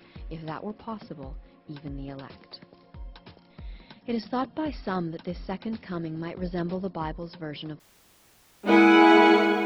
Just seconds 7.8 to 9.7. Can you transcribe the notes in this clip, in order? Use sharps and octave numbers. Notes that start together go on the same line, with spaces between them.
G#3 A#3 E4 F#5 G#5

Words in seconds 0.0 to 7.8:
if that were possible, even the elect. It is thought by some that this second coming might resemble the Bible's version of